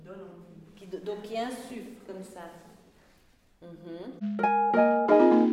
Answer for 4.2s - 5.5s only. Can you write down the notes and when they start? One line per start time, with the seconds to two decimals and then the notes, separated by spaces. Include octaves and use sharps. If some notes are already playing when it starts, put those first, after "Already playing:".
Already playing: G#3
4.39 A#4 G#5
4.74 A#3 A#4 D#5 G#5
5.08 D#4 G#4 A#4 D#5 G#5
5.19 C4 F4
5.31 A#3 D#4